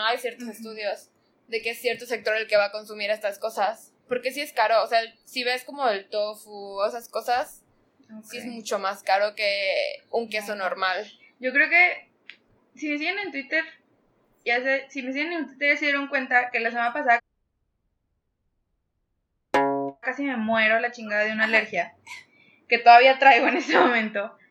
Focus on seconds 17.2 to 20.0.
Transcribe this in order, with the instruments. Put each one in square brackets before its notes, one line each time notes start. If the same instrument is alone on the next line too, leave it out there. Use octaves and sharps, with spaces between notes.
[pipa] C#3